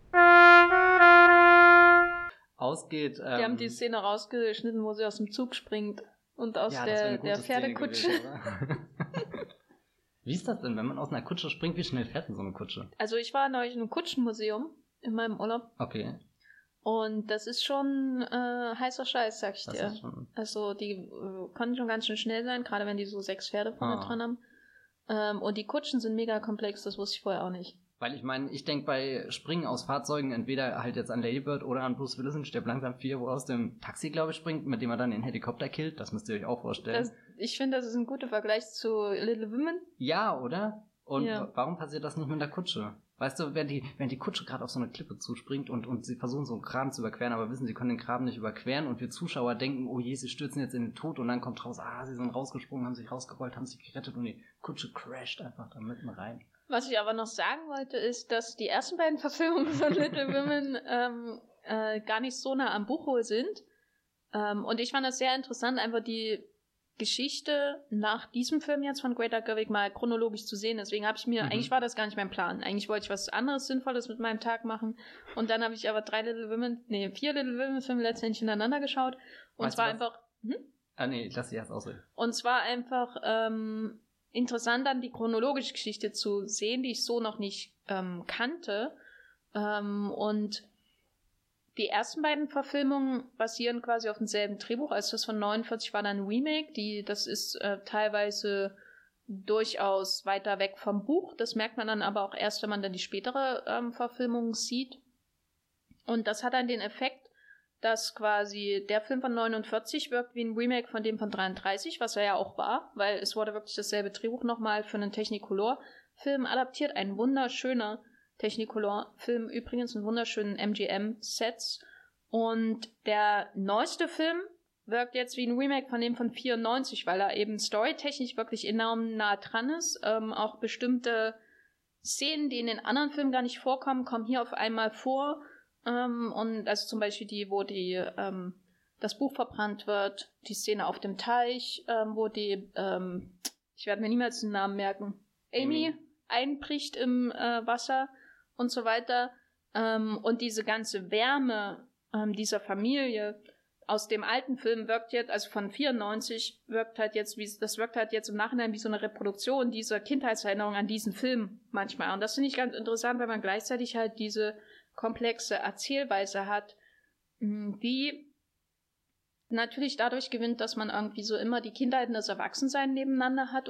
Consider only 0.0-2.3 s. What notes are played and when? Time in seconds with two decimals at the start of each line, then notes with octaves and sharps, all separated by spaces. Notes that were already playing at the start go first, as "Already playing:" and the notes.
0.15 F4
0.71 F#4
0.99 F4
1.28 F4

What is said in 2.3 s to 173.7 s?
ausgeht. Die ähm, haben die Szene rausgeschnitten, wo sie aus dem Zug springt und aus ja, der, der Pferdekutsche. wie ist das denn, wenn man aus einer Kutsche springt? Wie schnell fährt denn so eine Kutsche? Also ich war neulich in einem Kutschenmuseum in meinem Urlaub. Okay. Und das ist schon äh, heißer Scheiß, sag ich das dir. Also die äh, können schon ganz schön schnell sein, gerade wenn die so sechs Pferde vorne ah. dran haben. Ähm, und die Kutschen sind mega komplex, das wusste ich vorher auch nicht. Weil ich meine, ich denke bei Springen aus Fahrzeugen entweder halt jetzt an Lady Bird oder an Bruce Willis in Stirb langsam 4, wo er aus dem Taxi, glaube ich, springt, mit dem er dann den Helikopter killt. Das müsst ihr euch auch vorstellen. Das, ich finde, das ist ein guter Vergleich zu Little Women. Ja, oder? Und ja. warum passiert das nicht mit der Kutsche? Weißt du, wenn die, wenn die Kutsche gerade auf so eine Klippe zuspringt und, und sie versuchen so einen Graben zu überqueren, aber wissen, sie können den Graben nicht überqueren und wir Zuschauer denken, oh je, sie stürzen jetzt in den Tod und dann kommt raus, ah, sie sind rausgesprungen, haben sich rausgerollt, haben sich gerettet und die Kutsche crasht einfach da mitten rein. Was ich aber noch sagen wollte, ist, dass die ersten beiden Verfilmungen von Little Women ähm, äh, gar nicht so nah am Buch wohl sind. Ähm, und ich fand das sehr interessant, einfach die Geschichte nach diesem Film jetzt von Greta Gerwig mal chronologisch zu sehen. Deswegen habe ich mir, mhm. eigentlich war das gar nicht mein Plan. Eigentlich wollte ich was anderes Sinnvolles mit meinem Tag machen. Und dann habe ich aber drei Little Women, nee, vier Little Women Filme letztendlich hintereinander geschaut. Und weißt zwar einfach. Hm? Ah nee, ich lass dich erst ausreden. Und zwar einfach ähm, interessant dann die chronologische Geschichte zu sehen, die ich so noch nicht ähm, kannte. Ähm, und die ersten beiden Verfilmungen basieren quasi auf demselben Drehbuch. Also das von 49 war dann ein Remake. Die, das ist äh, teilweise durchaus weiter weg vom Buch. Das merkt man dann aber auch erst, wenn man dann die spätere ähm, Verfilmung sieht. Und das hat dann den Effekt, dass quasi der Film von 49 wirkt wie ein Remake von dem von 33, was er ja auch war, weil es wurde wirklich dasselbe Drehbuch nochmal für einen Technicolor-Film adaptiert. Ein wunderschöner Technicolor-Film, übrigens einen wunderschönen MGM-Sets. Und der neueste Film wirkt jetzt wie ein Remake von dem von 94, weil er eben storytechnisch wirklich enorm nah dran ist. Ähm, auch bestimmte Szenen, die in den anderen Filmen gar nicht vorkommen, kommen hier auf einmal vor. Ähm, und also zum Beispiel die, wo die ähm, das Buch verbrannt wird, die Szene auf dem Teich, ähm, wo die, ähm, ich werde mir niemals den Namen merken, Amy, Amy. einbricht im äh, Wasser und so weiter. Ähm, und diese ganze Wärme ähm, dieser Familie aus dem alten Film wirkt jetzt, also von 94, wirkt halt jetzt, wie, das wirkt halt jetzt im Nachhinein wie so eine Reproduktion dieser Kindheitserinnerung an diesen Film manchmal. Und das finde ich ganz interessant, weil man gleichzeitig halt diese komplexe Erzählweise hat, die natürlich dadurch gewinnt, dass man irgendwie so immer die Kindheit und das Erwachsensein nebeneinander hat